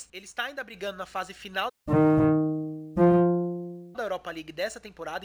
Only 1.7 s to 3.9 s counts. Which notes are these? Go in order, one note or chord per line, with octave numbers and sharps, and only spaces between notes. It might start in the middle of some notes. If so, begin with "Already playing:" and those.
D#3
F3